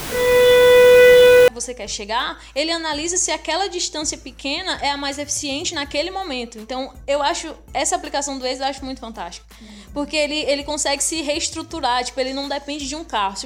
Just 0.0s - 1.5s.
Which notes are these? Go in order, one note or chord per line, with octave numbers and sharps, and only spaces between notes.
B4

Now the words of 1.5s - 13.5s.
que você quer chegar, ele analisa se aquela distância pequena é a mais eficiente naquele momento. Então, eu acho essa aplicação do Waze eu acho muito fantástica. Porque ele, ele consegue se reestruturar, tipo, ele não depende de um carro. Se